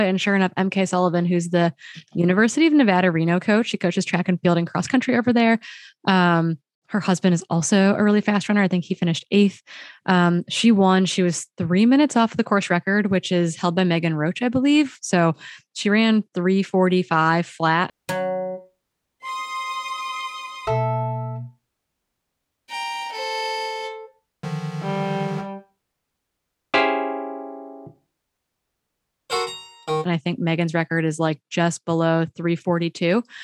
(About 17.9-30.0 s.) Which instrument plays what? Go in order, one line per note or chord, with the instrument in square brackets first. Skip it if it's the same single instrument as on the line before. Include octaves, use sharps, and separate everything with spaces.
[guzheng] F#3
[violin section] C6 D#6
[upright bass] B2 A#3 [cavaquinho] A4 E5
[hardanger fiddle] G5 A#5
A4 C5
[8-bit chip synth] D3 D#3 F3
[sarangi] G3
[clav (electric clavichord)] C#4 E4 G4 G#4 C5 F5
[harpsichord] F#4 A4 A#4 C5
A#5
D#3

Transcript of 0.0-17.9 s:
And sure enough, MK Sullivan, who's the University of Nevada Reno coach, she coaches track and field and cross country over there. Um, her husband is also a really fast runner. I think he finished eighth. Um, she won. She was three minutes off the course record, which is held by Megan Roche, I believe. So she ran 345 flat.